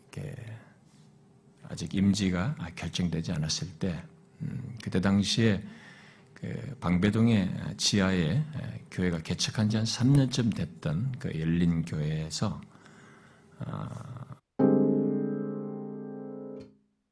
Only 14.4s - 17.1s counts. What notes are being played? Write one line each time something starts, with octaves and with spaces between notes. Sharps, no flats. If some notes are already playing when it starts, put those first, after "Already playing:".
D3 G3 G#3 C4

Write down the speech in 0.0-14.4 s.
이렇게 아직 임지가 결정되지 않았을 때 음, 그때 당시에 그 방배동의 지하에 교회가 개척한 지 한 3년쯤 됐던 그 열린 교회에서 어,